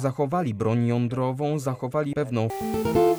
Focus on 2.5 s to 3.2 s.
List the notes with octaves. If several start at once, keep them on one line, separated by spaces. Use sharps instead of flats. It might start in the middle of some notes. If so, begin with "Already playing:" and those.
Already playing: G4
A3
A4
E3 A#4
F4 A4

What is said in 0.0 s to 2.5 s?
zachowali broń jądrową, zachowali pewną